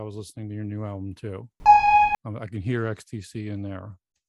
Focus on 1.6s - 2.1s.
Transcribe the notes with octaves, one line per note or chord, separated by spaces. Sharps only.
G#5